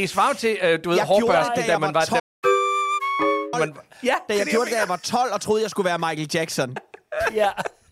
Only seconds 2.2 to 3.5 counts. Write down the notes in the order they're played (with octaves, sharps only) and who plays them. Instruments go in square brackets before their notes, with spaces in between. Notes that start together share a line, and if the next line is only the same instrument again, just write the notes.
[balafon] G4 B4 [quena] D6
[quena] C#6
[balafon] D#4 G#4 C#5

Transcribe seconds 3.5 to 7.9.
Da man, ja, Da jeg det, gjorde det, da jeg var 12 og troede, jeg skulle være Michael Jackson. Ja.